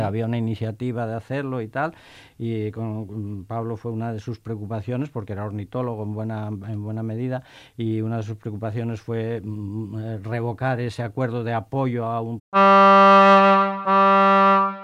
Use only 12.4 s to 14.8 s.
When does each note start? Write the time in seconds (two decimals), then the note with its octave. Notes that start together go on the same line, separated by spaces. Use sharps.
12.55 G3
13.87 G3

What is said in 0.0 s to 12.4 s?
había una iniciativa de hacerlo y tal, y con, con Pablo fue una de sus preocupaciones, porque era ornitólogo en buena, en buena medida, y una de sus preocupaciones fue mm, eh, revocar ese acuerdo de apoyo a un